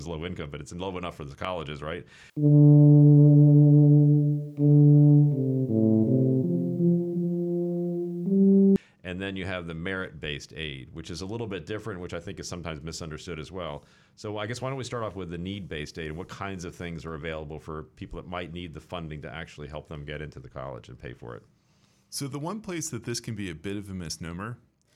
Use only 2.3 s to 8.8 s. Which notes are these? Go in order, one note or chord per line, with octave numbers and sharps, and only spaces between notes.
D3
D3
C3
A2
C3
F3
F3
F3
G3